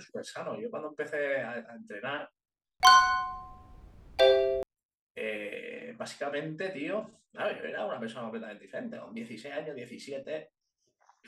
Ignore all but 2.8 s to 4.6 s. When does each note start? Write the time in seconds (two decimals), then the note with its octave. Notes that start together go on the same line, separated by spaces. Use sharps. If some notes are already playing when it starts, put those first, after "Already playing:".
2.83 F#5 C6 F#6
4.19 G4 C5 E5 G5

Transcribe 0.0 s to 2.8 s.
súper sano. Yo cuando empecé a, entrenar,